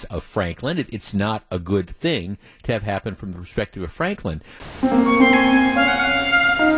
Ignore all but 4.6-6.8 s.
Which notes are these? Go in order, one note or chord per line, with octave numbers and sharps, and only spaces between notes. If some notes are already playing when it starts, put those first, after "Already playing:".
C4
A#3
C#6
C4 C6
G#5
G#5
C#4 F5
F#5
F5
D#4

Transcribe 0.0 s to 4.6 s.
of Franklin. It, it's not a good thing to have happen from the perspective of Franklin.